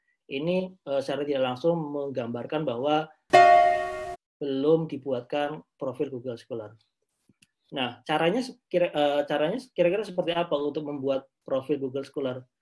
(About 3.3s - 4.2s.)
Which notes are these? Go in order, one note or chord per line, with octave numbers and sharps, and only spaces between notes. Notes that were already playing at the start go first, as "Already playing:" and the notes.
F#4 D#5 F5